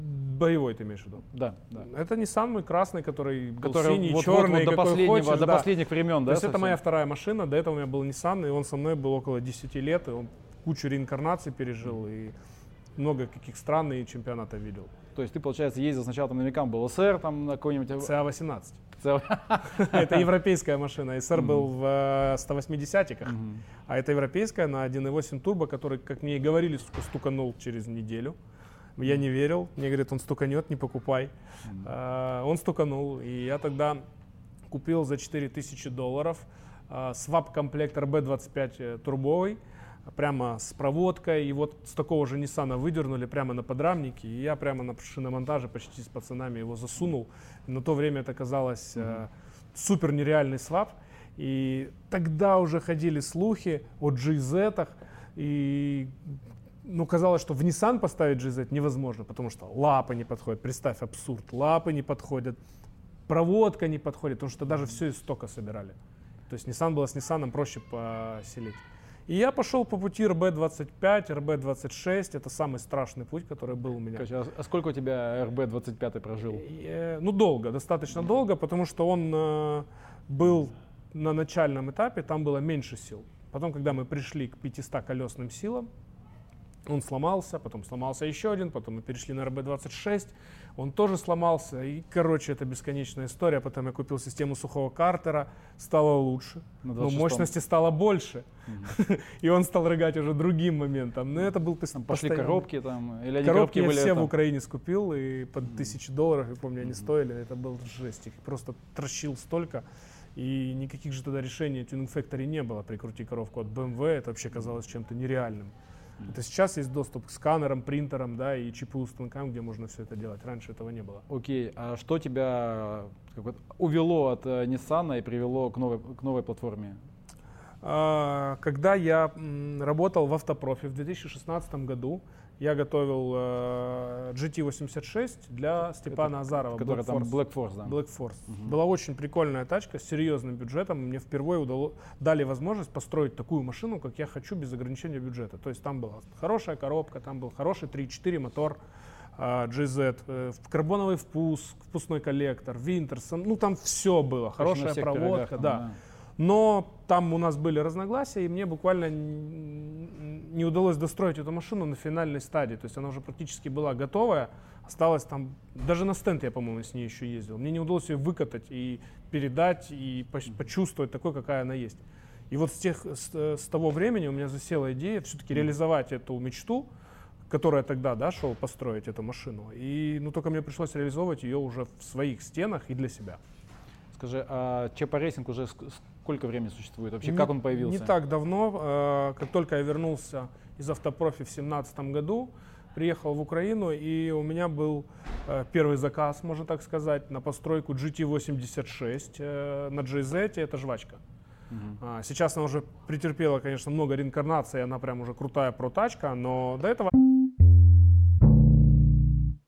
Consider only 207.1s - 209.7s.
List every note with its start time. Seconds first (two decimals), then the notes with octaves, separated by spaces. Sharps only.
207.14 C4
207.60 F2
208.41 A#1 D3 A3